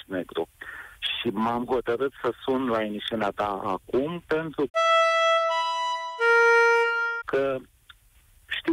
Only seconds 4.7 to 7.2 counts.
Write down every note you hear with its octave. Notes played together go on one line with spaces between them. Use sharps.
E5
B5
A#4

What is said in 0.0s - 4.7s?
negru. Și m-am hotărât să sun la emisiunea ta acum pentru